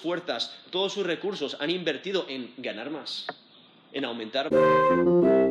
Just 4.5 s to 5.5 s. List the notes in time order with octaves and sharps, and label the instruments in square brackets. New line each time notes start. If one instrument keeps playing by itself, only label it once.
[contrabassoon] D#2 [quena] C5
[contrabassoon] F2
F3
[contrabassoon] C2 [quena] E5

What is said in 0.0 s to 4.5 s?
fuerzas, todos sus recursos han invertido en ganar más, en aumentar